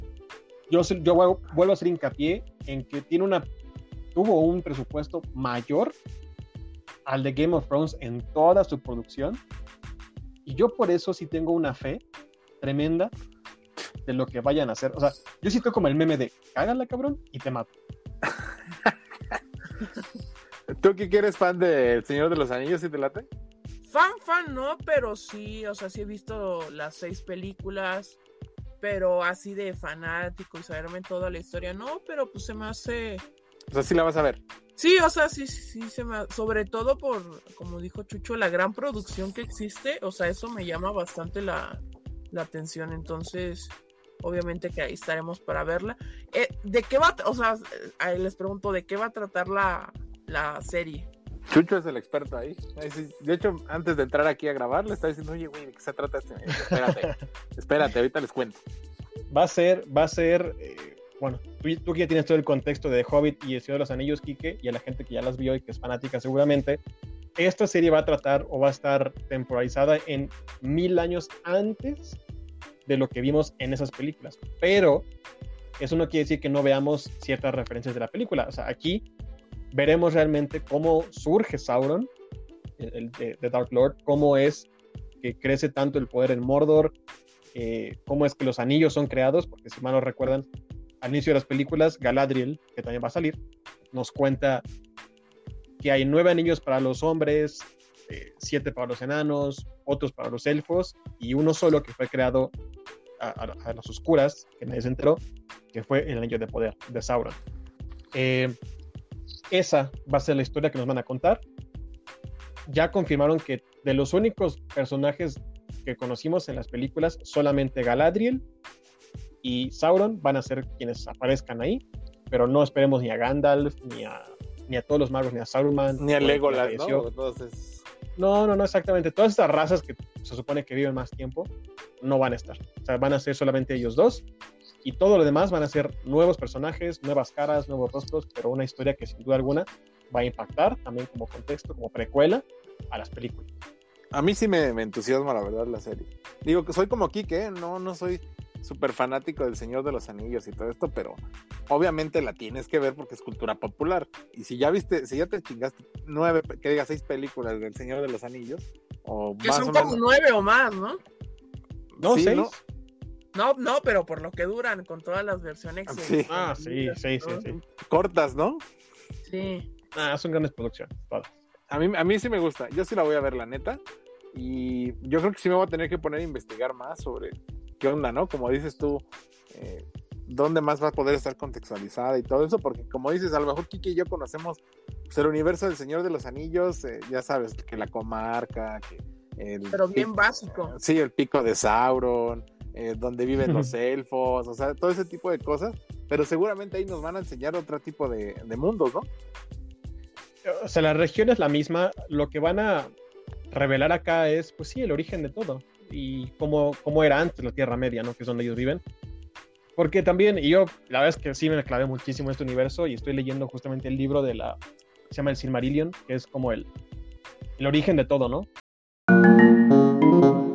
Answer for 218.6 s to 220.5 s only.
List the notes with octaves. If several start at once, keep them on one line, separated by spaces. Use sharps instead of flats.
A#2 F#3
A3
A#3
C#3
D#3 C#4
F3
C#3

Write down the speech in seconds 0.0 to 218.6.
yo, yo vuelvo a hacer hincapié en que tiene una tuvo un presupuesto mayor al de Game of Thrones en toda su producción. Y yo por eso sí tengo una fe tremenda de lo que vayan a hacer. O sea, yo siento como el meme de cágala, cabrón, y te mato. ¿Tú que eres fan de El Señor de los Anillos y te late? Fan, fan, no, pero sí, o sea, sí he visto las seis películas, pero así de fanático y saberme toda la historia, no, pero pues se me hace o sea, sí la vas a ver. Sí, o sea, sí, sí, se me... Sobre todo por, como dijo Chucho, la gran producción que existe. O sea, eso me llama bastante la, atención. Entonces, obviamente que ahí estaremos para verla. Eh, ¿De qué va? O sea, ahí les pregunto, ¿de qué va a tratar la, la serie? Chucho es el experto ahí. De hecho, antes de entrar aquí a grabar, le estaba diciendo, oye, güey, ¿de qué se trata este? Espérate, espérate, ahorita les cuento. Va a ser, va a ser... Eh bueno, tú, ya tienes todo el contexto de Hobbit y El Señor de los Anillos, Quique, y a la gente que ya las vio y que es fanática seguramente, esta serie va a tratar o va a estar temporalizada en mil años antes de lo que vimos en esas películas. Pero eso no quiere decir que no veamos ciertas referencias de la película. O sea, aquí veremos realmente cómo surge Sauron, el, de, Dark Lord, cómo es que crece tanto el poder en Mordor, eh, cómo es que los anillos son creados, porque si mal no recuerdan, al inicio de las películas, Galadriel, que también va a salir, nos cuenta que hay nueve anillos para los hombres, eh, siete para los enanos, otros para los elfos y uno solo que fue creado a, las oscuras, que nadie se enteró, que fue el anillo de poder de Sauron. Eh, esa va a ser la historia que nos van a contar. Ya confirmaron que de los únicos personajes que conocimos en las películas, solamente Galadriel y Sauron van a ser quienes aparezcan ahí, pero no esperemos ni a Gandalf, ni a, ni a todos los magos, ni a Sauron, ni a Legolas, ¿no? No, no, no, exactamente. Todas estas razas que se supone que viven más tiempo no van a estar. O sea, van a ser solamente ellos dos. Y todo lo demás van a ser nuevos personajes, nuevas caras, nuevos rostros, pero una historia que sin duda alguna va a impactar también como contexto, como precuela a las películas. A mí sí me, me entusiasma la verdad la serie. Digo que soy como Kike, ¿eh? no, no soy súper fanático del Señor de los Anillos y todo esto, pero obviamente la tienes que ver porque es cultura popular. Y si ya viste, si ya te chingaste nueve, que diga seis películas del Señor de los Anillos, o que son como nueve o más, ¿no? No, seis. ¿no? ¿no? pero por lo que duran con todas las versiones. Sí. Ah, sí, sí, sí, sí. Cortas, ¿no? Sí. Ah, son grandes producciones, A mí, a mí sí me gusta. Yo sí la voy a ver, la neta. Y yo creo que sí me voy a tener que poner a investigar más sobre qué onda, ¿no? Como dices tú, eh, dónde más va a poder estar contextualizada y todo eso, porque como dices, a lo mejor Kiki y yo conocemos pues, el universo del Señor de los Anillos, eh, ya sabes, que la comarca, que el Pero bien pico- básico. Sí, el pico de Sauron, eh, donde viven los elfos, o sea, todo ese tipo de cosas, pero seguramente ahí nos van a enseñar otro tipo de, de mundos, ¿no? O sea, la región es la misma. Lo que van a revelar acá es, pues sí, el origen de todo. Y cómo, cómo era antes la Tierra Media, ¿no? Que es donde ellos viven. Porque también, y yo, la verdad es que sí me clavé muchísimo en este universo y estoy leyendo justamente el libro de la. Se llama el Silmarillion, que es como el, el origen de todo, ¿no?